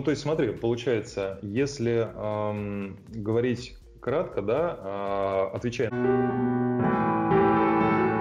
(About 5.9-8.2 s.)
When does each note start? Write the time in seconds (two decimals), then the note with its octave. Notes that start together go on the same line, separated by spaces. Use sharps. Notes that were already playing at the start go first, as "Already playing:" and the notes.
Already playing: B2 F#4
6.04 G4
6.30 B2
6.79 A2 E3
7.31 A2 E3 G4
7.56 A4
7.80 A2 E3 A4
7.98 F#4